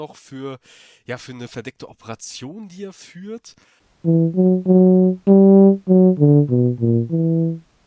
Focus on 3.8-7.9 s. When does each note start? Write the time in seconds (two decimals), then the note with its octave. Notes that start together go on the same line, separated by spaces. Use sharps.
4.05 E3
4.35 F#3
4.66 F#3
5.27 G3
5.88 F#3
6.19 D3
6.50 B2
6.80 A#2
7.10 E3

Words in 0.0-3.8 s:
noch für ja für eine verdeckte Operation, die er führt.